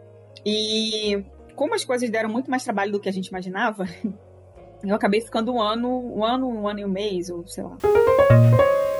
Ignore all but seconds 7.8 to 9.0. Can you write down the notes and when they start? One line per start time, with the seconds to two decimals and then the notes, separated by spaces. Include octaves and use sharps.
7.84 G#4
7.95 A#4
8.07 C5
8.19 C#5
8.30 A#2 D#5
8.52 C5
8.59 C#5